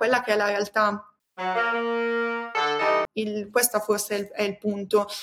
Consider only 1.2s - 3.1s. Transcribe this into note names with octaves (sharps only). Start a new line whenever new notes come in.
F#3
A#3
A#3
D3 A4
E3 G3 D#4 A4 D#5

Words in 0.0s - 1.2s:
quella che è la realtà.